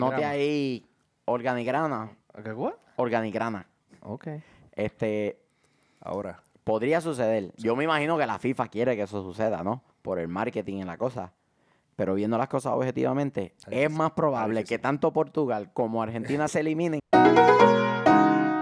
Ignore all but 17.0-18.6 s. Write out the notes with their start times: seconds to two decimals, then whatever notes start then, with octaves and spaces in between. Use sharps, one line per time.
17.13 B2 F#3 D#4 F#4
17.25 E4 G#4
17.36 F#4 A#4
17.47 G#4 B4
17.59 B2 G#3 A#4 C#5
18.06 C#3 E3 G#3 D#4 F#4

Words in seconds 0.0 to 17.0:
anote ahí organigrama. ¿Qué? Organigrama. Ok. Este, Ahora, podría suceder. Yo me imagino que la FIFA quiere que eso suceda, ¿no? Por el marketing y la cosa. Pero viendo las cosas objetivamente, es más probable que tanto Portugal como Argentina se eliminen